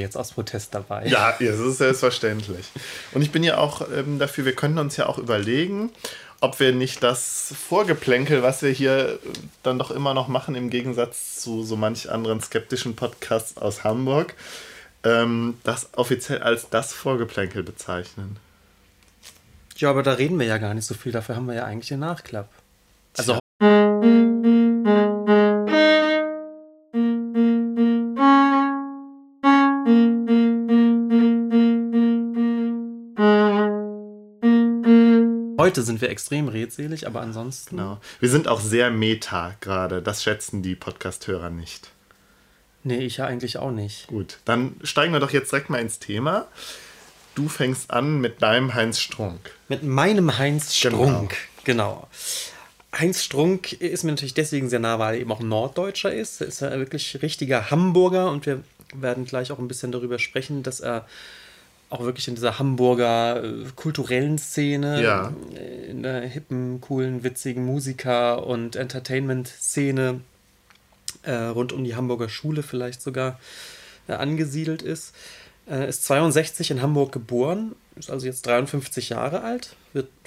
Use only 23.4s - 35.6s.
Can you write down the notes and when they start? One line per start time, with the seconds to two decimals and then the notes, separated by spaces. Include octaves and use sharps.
23.61 G#3
24.02 A#3
24.44 A#3
24.85 G#3
25.27 G#3
25.69 D#4
26.94 A#3
27.35 A#3
27.77 A#3
28.19 C#4
29.44 C#4
29.86 A#3
30.27 A#3
30.69 A#3
31.10 A#3
31.51 A#3
31.93 A#3
32.36 A#3
33.19 G#3
34.43 A#3
34.85 A#3